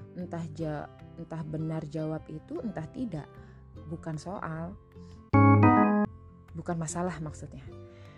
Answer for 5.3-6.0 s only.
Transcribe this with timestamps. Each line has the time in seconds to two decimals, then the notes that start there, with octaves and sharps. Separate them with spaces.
5.33 G#2 C#4
5.63 B3 D#4
5.77 G#3